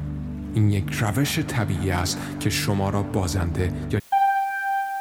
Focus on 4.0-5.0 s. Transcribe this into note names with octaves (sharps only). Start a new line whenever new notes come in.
G5